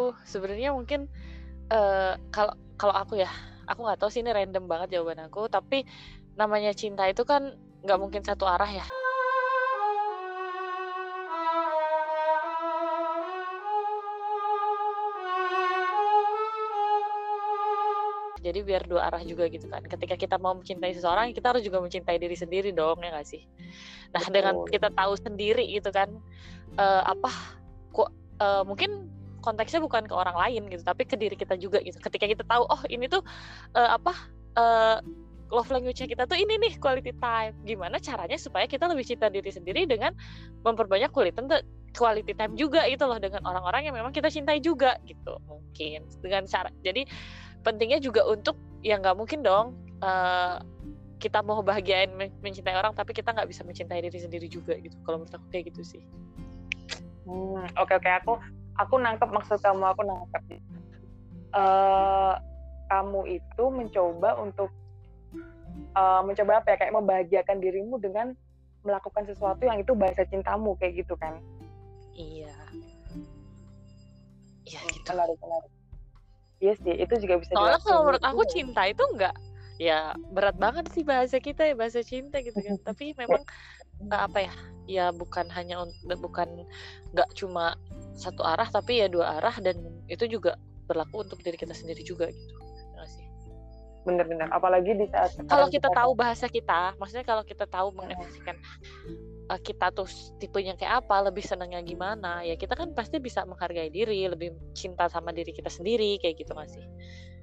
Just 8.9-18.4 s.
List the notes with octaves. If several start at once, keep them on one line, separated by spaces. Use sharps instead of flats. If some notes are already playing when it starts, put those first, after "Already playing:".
Already playing: C5
G#4
F#4
E4
D#4
D#4
E4
F#4
G#4
G#4
F#4
G#4
A4
G#4
G#4